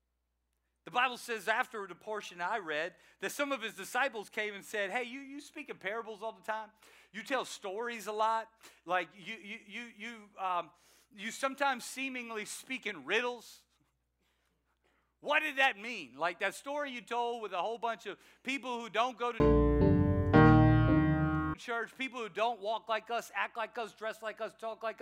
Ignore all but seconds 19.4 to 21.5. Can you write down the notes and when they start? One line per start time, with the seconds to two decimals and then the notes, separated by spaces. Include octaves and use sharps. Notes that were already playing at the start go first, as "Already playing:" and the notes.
Already playing: A#1 A#2 D3 F3 A3
19.79 G1 F2 C3 G3 D4
20.33 A#1 A#2 D#3 G3 A#3 D#4
20.87 D#2 D3 F3 C4 D#4